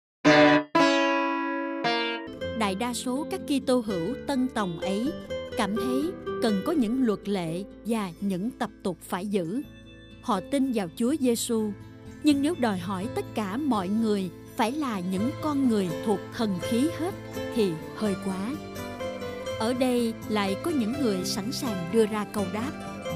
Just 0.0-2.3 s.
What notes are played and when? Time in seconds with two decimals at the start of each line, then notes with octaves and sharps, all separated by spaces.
0.25 B2 D3 D4
0.75 C#4 E4
1.84 A#3